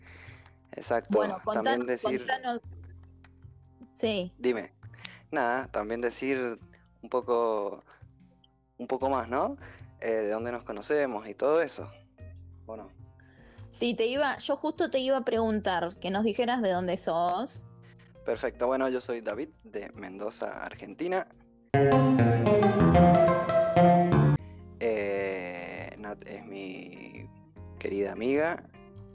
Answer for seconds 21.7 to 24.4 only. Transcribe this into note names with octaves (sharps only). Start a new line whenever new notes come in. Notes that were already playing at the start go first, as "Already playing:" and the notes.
C#3
C4
A#2
G#3
G4
E2
F3
E5
C5
E5
F3
D2